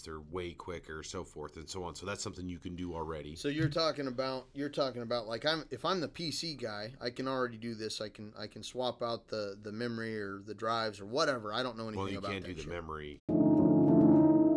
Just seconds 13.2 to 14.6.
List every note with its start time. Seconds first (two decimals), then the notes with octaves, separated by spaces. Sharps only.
13.29 D3 F3 A3 C#4 D#4
13.58 D3 F3 A3 C#4
13.88 D3 F3 A3 C#4 E4
14.01 D#4